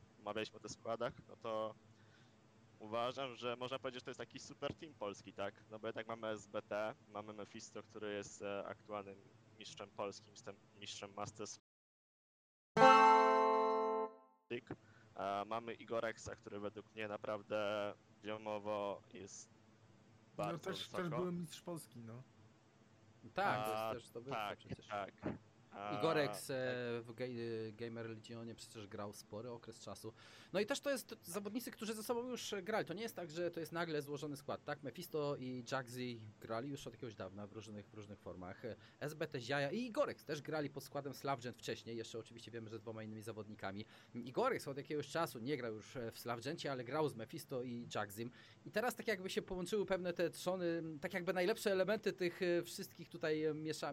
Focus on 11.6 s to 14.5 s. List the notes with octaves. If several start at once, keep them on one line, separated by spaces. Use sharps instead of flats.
A3 C4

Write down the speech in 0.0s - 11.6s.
omawialiśmy o tych składach, no to uważam, że można powiedzieć, że to jest taki super team polski, tak? No bo jednak mamy SBT, mamy Mephisto, który jest e, aktualnym mistrzem polskim, jestem mistrzem Masters